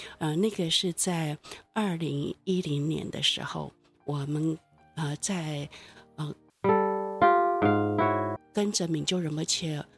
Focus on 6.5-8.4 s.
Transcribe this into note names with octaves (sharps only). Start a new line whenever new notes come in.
G3 A4
F4 G4
G#2 F5
E4 F#4 C#5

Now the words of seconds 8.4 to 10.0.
跟着敏就仁波切，